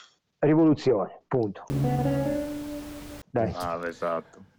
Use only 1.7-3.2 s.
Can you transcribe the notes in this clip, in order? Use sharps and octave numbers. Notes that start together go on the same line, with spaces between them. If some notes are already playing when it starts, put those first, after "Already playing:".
Already playing: D2 C#3
B3
B3
C#4
D4